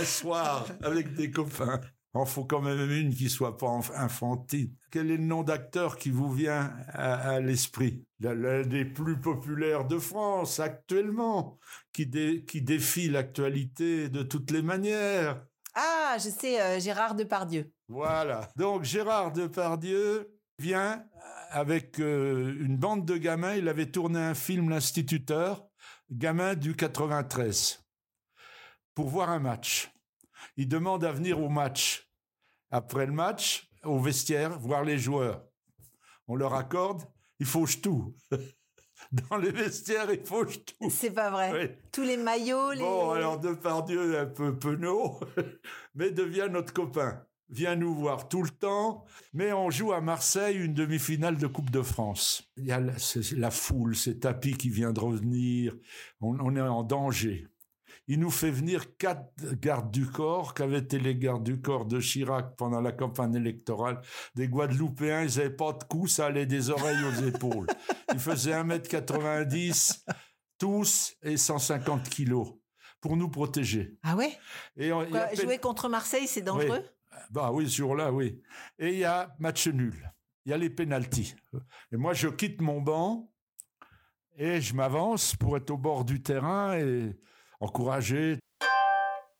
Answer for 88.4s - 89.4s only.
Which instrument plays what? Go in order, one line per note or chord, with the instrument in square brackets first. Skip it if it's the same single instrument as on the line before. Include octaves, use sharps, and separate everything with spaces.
[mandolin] C5 D5 G5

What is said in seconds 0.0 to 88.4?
soir avec des copains En faut quand même une qui soit pas infantile. Quel est le nom d'acteur qui vous vient à, à l'esprit? L'un l'un des plus populaires de France actuellement, qui, dé- qui défie l'actualité de toutes les manières. Ah, je sais, euh, Gérard Depardieu. Voilà. Donc Gérard Depardieu vient avec euh, une bande de gamins. Il avait tourné un film, L'Instituteur, gamin du 93, pour voir un match. Il demande à venir au match. Après le match, au vestiaire, voir les joueurs. On leur accorde, il fauche tout. Dans les vestiaires, il fauche tout. C'est pas vrai. Oui. Tous les maillots, les... Bon, alors Depardieu un peu penaud, mais devient notre copain. Vient nous voir tout le temps, mais on joue à Marseille une demi-finale de Coupe de France. Il y a la, foule, c'est Tapi qui vient de revenir, on, on est en danger. Il nous fait venir quatre gardes du corps, qu'avaient été les gardes du corps de Chirac pendant la campagne électorale? Des Guadeloupéens, ils avaient pas de coups, ça allait des oreilles aux épaules. Ils faisaient 1m90, tous et 150 kilos pour nous protéger. Ah ouais? Et on- Quoi, Jouer contre Marseille, c'est dangereux? Bah oui, ce jour-là, oui. Et il y a match nul. Il y a les pénalties. Et moi, je quitte mon banc et je m'avance pour être au bord du terrain et encourager,